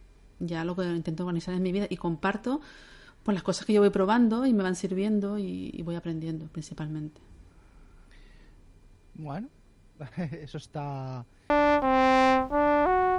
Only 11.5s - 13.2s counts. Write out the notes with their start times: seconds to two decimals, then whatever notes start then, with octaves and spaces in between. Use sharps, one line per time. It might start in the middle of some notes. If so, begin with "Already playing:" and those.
Already playing: D4
11.83 C4
12.52 D4
12.86 F#4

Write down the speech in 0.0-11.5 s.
ya lo que intento organizar en mi vida y comparto pues las cosas que yo voy probando y me van sirviendo y, voy aprendiendo principalmente. Bueno, eso está,